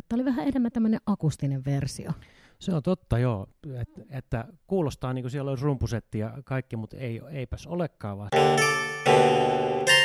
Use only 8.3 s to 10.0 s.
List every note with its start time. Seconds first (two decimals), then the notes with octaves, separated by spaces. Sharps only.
8.33 D#2 D3
8.58 A4 D6
9.06 D#2 B2 D3
9.87 C5 A5 A#5 C6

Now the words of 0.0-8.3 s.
Tämä oli vähän enemmän tämmöinen akustinen versio. Se on totta, joo. Et, että kuulostaa niin kuin siellä olisi rumpusetti ja kaikki, mutta ei, eipäs olekaan, vaan